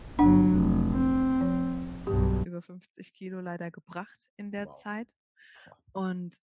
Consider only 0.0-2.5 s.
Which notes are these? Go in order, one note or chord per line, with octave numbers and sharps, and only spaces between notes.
G1 F#3 D4 F#5
F1
C4
F3
B1 G2 G4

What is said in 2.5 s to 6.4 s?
über 50 Kilo leider gebracht in der wow. Zeit. Und